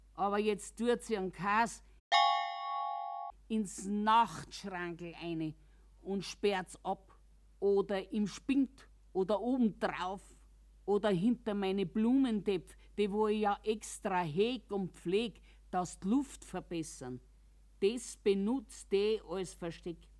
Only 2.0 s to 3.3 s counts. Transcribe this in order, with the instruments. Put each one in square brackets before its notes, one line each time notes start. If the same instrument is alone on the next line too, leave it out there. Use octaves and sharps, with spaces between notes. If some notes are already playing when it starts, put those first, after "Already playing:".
[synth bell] F5 G5 G#5 C#6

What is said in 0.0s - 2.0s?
Aber jetzt tut sie einen Käse